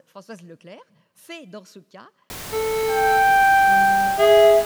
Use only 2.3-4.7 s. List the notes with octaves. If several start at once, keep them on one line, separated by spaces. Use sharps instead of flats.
A4
G5
G3
G#4 E5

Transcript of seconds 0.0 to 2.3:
Françoise Leclerc, fait dans ce cas